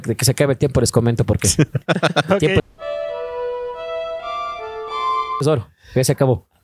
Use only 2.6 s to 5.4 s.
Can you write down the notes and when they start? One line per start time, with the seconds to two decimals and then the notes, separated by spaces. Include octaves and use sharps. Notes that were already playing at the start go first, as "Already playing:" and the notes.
2.80 D5 E5
3.11 B4
3.76 E5
4.21 F5 D6
4.60 A4
4.88 C6 D6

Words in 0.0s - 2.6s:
de que se acabe el tiempo les comento por qué. Tiempo